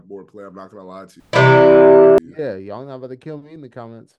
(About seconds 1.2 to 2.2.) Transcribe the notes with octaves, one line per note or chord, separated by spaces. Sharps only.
C3 E3 G3 E4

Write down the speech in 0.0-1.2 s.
board play. I'm not gonna lie to